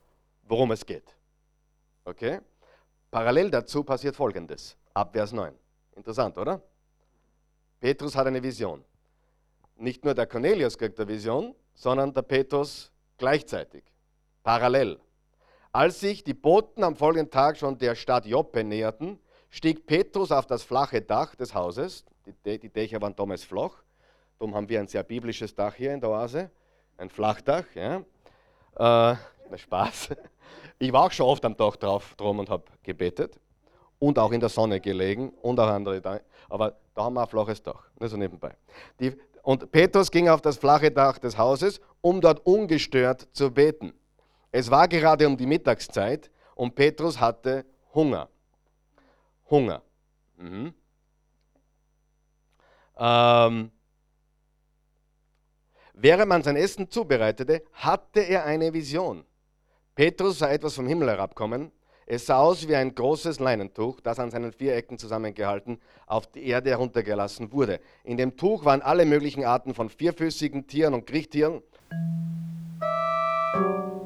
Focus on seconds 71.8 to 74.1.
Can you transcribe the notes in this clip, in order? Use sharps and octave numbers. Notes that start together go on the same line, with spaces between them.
E3
D#5 E5 D6
F#3 G3 C#5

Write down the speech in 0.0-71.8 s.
worum es geht. Okay? Parallel dazu passiert Folgendes, ab Vers 9. Interessant, oder? Petrus hat eine Vision. Nicht nur der Cornelius kriegt eine Vision, sondern der Petrus gleichzeitig, parallel. Als sich die Boten am folgenden Tag schon der Stadt Joppe näherten, stieg Petrus auf das flache Dach des Hauses. Die, Dächer waren damals flach. Darum haben wir ein sehr biblisches Dach hier in der Oase. Ein Flachdach. Ja. Äh, Spaß. Ich war auch schon oft am Dach drauf drum und habe gebetet. Und auch in der Sonne gelegen und auch andere. Aber da haben wir ein flaches Dach. Nur so nebenbei. Die, und Petrus ging auf das flache Dach des Hauses, um dort ungestört zu beten. Es war gerade um die Mittagszeit und Petrus hatte Hunger. Hunger. Mhm. Ähm, während man sein Essen zubereitete, hatte er eine Vision. Petrus sah etwas vom Himmel herabkommen. Es sah aus wie ein großes Leinentuch, das an seinen vier Ecken zusammengehalten auf die Erde heruntergelassen wurde. In dem Tuch waren alle möglichen Arten von vierfüßigen Tieren und Kriechtieren,